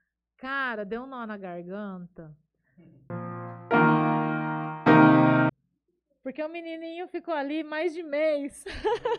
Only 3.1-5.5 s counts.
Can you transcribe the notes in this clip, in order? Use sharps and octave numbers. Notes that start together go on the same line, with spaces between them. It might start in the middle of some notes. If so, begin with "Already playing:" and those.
Already playing: A#2 F3 C4
D#3 A#3 F4 A#4
C3 D#3 A#3 D#4 A#4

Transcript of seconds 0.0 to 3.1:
Cara, deu um nó na garganta.